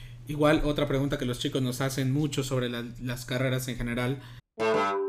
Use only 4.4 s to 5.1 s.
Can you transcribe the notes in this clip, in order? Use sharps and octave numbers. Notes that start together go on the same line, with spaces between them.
A2 A3
G2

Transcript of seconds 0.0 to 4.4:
Igual otra pregunta que los chicos nos hacen mucho sobre las carreras en general.